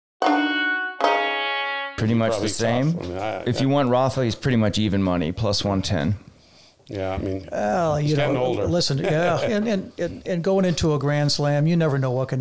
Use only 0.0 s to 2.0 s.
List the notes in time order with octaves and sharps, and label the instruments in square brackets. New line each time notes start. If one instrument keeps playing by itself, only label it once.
[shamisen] D4 D#4 F#5 [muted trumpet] F#4
[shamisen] C#3 D#4 [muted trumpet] C#4